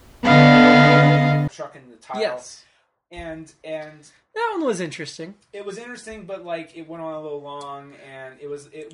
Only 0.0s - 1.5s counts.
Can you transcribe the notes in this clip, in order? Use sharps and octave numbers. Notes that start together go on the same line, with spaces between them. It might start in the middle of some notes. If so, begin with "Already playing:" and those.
D3 B3 D#5 F5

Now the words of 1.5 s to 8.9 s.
truck in the tile. Yes, And and that one was interesting. it was interesting, but like it went on a little long, and it was it